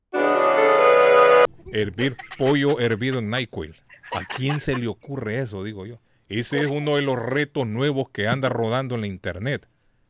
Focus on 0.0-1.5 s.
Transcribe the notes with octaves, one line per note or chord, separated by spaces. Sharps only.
E2 C#3 G#3 B3 D4 F#4
D4
A4
A4
B4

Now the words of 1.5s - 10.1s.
Hervir pollo hervido en NyQuil. ¿A quién se le ocurre eso, digo yo? Ese es uno de los retos nuevos que anda rodando en la internet.